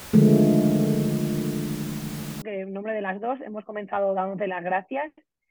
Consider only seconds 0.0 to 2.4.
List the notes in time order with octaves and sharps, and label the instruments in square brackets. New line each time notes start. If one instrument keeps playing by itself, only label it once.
[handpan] D3 D#3 F3 G#3 A3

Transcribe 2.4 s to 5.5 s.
que en nombre de las dos hemos comenzado dándote las gracias